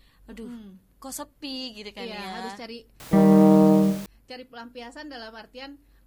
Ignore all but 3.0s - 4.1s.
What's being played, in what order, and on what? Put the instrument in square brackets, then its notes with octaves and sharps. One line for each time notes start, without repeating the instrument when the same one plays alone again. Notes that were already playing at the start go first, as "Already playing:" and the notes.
[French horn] D#3 [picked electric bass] G3